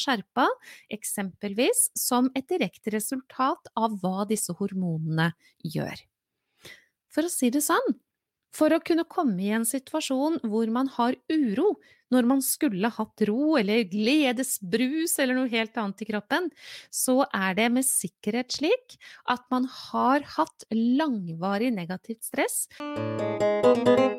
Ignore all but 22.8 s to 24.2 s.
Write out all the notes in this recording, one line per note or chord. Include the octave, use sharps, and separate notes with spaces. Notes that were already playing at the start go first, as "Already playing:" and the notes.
Already playing: D4
A2
G#3
G#3
G#3 B3
A#3
G#3 B3
C4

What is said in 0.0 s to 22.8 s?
skjerpa, eksempelvis som et direkte resultat av hva disse hormonene gjør. For å si det sånn, for å kunne komme i en situasjon hvor man har uro, når man skulle hatt ro eller gledesbrus eller noe helt annet i kroppen, så er det med sikkerhet slik at man har hatt langvarig negativt stress,